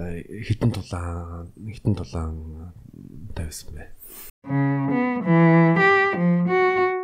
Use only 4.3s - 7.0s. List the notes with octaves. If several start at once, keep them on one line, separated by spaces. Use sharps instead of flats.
C#3
B3
E3
G4
F3
F#4